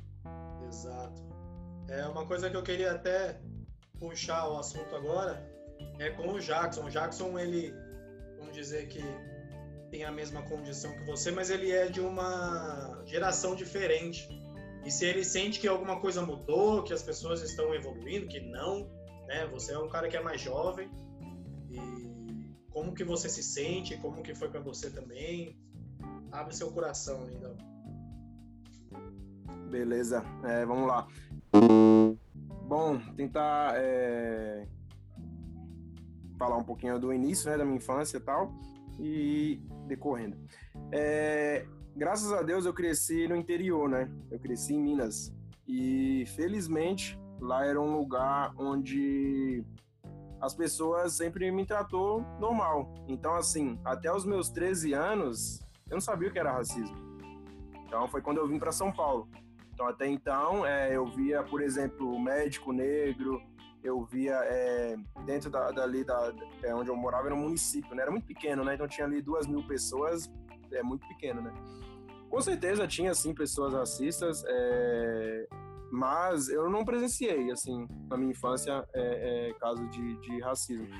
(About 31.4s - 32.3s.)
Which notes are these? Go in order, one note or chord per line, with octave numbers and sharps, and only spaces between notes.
G#2
A#2
A2